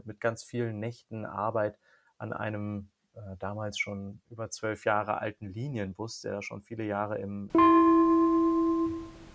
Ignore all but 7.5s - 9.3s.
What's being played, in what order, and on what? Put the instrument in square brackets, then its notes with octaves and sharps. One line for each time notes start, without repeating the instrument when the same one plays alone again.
[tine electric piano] E4 C6